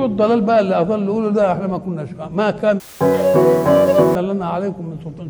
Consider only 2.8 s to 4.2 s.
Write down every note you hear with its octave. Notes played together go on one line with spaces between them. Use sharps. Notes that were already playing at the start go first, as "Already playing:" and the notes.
F#2 B4
D5
C#5
E3 B3 F#4
B4
F#2 D5
C#5
D5
E3 B3 F#4